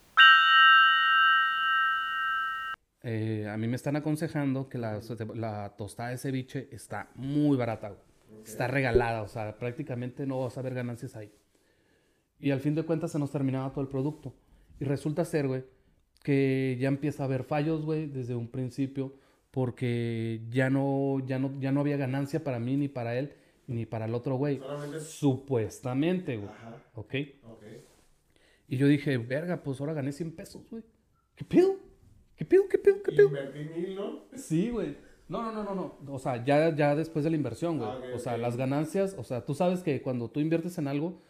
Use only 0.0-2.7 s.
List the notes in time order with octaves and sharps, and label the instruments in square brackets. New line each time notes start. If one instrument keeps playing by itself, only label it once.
[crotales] E6 F#6 G6 A#6 F7 F#7